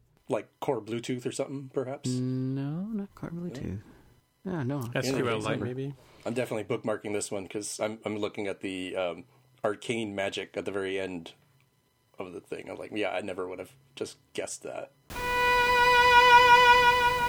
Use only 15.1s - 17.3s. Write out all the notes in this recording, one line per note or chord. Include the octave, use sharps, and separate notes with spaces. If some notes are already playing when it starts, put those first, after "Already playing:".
B4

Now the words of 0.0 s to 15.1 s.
Like Core Bluetooth or something, perhaps. No, not Core Bluetooth. Yeah, no. SQLite, maybe. I'm definitely bookmarking this one because I'm I'm looking at the um, arcane magic at the very end of the thing. I'm like, yeah, I never would have just guessed that,